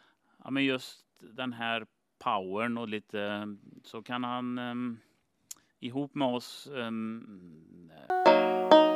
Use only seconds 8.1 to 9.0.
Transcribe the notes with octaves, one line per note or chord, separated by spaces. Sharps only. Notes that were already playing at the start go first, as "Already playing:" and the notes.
Already playing: F#4
F#3 A#3 D#4
D#4